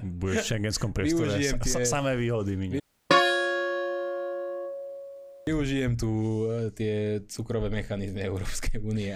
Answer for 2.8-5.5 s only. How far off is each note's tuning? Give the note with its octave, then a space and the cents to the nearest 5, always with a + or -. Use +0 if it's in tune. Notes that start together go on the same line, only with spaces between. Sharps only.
F4 +15 C#5 +0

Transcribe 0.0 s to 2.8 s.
Budeš v šengenskom priestore tie, samé výhody. Miniať.